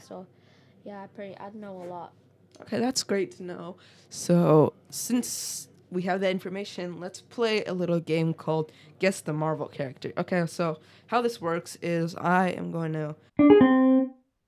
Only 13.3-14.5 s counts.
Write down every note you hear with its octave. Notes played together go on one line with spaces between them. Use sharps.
D4
G#4
C4